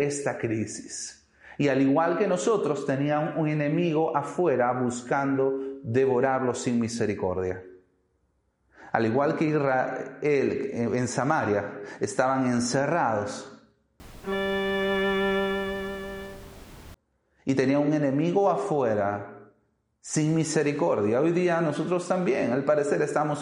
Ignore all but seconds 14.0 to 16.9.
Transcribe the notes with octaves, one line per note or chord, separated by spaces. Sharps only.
G3 D5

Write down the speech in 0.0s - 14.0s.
esta crisis. Y al igual que nosotros, tenían un enemigo afuera buscando devorarlos sin misericordia. Al igual que Israel en Samaria, estaban encerrados